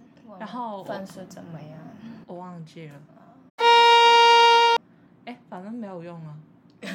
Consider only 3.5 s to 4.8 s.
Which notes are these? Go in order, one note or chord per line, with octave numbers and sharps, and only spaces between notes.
A#4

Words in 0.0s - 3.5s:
嗯然后我分数怎么样？我忘记了，